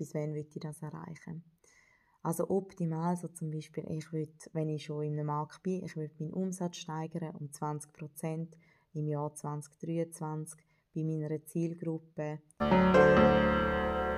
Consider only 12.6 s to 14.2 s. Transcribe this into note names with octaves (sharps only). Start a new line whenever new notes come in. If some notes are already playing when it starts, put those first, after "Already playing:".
Already playing: D2 D5
F#3
D3 C5
D2